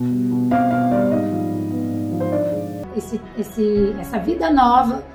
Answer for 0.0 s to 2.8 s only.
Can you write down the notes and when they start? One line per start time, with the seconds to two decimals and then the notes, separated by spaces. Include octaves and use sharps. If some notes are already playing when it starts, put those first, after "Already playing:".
Already playing: B2
0.11 G3
0.31 B2
0.51 C4 F5
0.71 B2 F5
0.91 G3 D5
1.11 G#2 D#5
1.32 F3
1.52 G#2
1.71 B3
1.91 G#2
2.11 F3
2.20 C5
2.32 D3 D5
2.52 G#3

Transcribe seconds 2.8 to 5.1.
esse, esse, essa vida nova